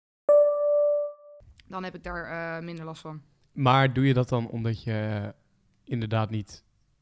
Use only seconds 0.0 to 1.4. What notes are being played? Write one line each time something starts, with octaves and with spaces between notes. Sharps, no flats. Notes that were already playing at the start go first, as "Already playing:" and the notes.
D5